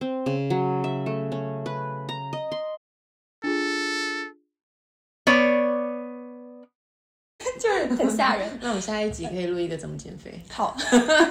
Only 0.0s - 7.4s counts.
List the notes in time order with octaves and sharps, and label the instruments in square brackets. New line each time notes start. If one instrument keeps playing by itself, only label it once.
[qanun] C4
C#3
F#3
E5
A3
C#4
B4
A#5
D#5
C6
[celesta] D4 F4 G#4 [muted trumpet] A4
[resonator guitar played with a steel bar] B3 C#5 D5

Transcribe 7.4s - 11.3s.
就是很吓人。那我们下一集可以录一个怎么减肥？好，